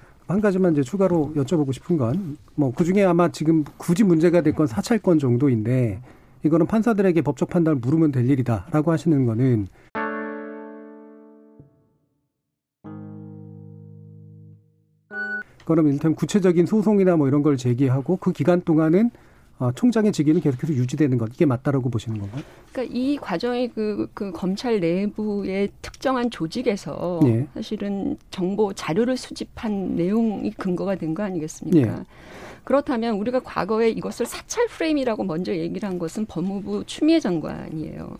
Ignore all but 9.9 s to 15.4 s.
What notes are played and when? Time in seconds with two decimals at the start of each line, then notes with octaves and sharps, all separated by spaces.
9.95 A3 D4 C#5
12.84 G#2 D#3
15.11 G#3 G4 F#6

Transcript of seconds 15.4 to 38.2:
그러면 일단 구체적인 소송이나 뭐 이런 걸 제기하고 그 기간 동안은 어, 총장의 직위는 계속해서 유지되는 것 이게 맞다라고 보시는 건가요? 그러니까 이 과정이 그, 그 검찰 내부의 특정한 조직에서 예. 사실은 정보 자료를 수집한 내용이 근거가 된 거 아니겠습니까? 예. 그렇다면 우리가 과거에 이것을 사찰 프레임이라고 먼저 얘기를 한 것은 법무부 추미애 장관이에요.